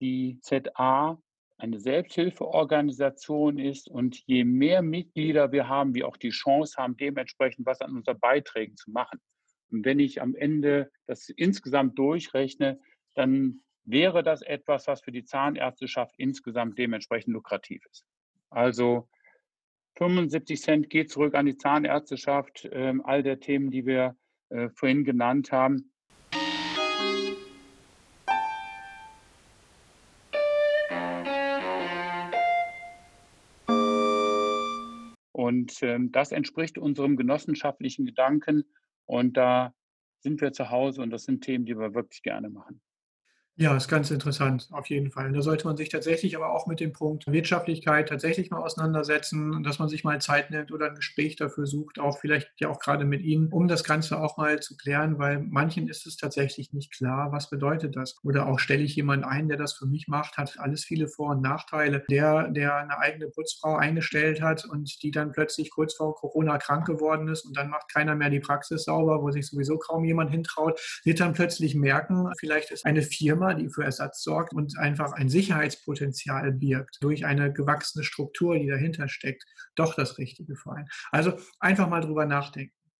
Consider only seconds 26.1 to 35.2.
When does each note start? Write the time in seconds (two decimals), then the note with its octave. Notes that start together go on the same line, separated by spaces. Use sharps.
26.33 F2 D4 D#4 C#5 A#5
26.76 F#4 G#4 D#5 G5
26.98 G#3 C#4 G4
28.28 G5 A5
30.34 D5
30.91 F2
31.26 C#4
31.60 F#2
31.79 F3
32.34 F5
33.69 G#2 A#3 D6